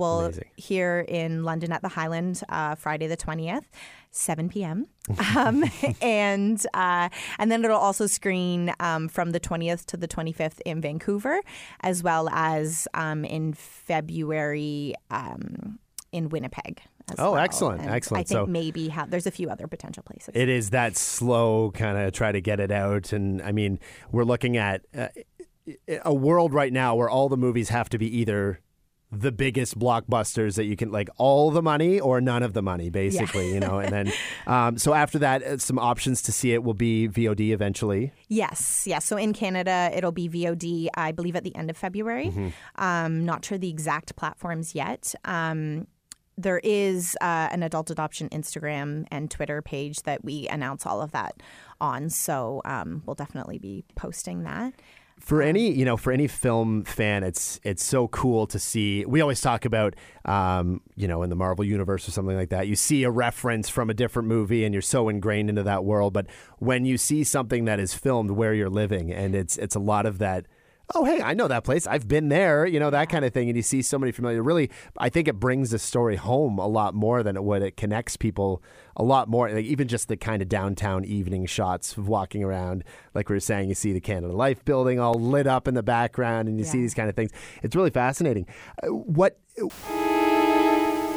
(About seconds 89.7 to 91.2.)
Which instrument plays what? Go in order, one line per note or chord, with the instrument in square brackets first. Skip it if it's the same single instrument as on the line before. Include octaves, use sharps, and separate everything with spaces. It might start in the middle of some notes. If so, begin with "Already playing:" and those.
[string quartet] D#4 E4 G#4 A4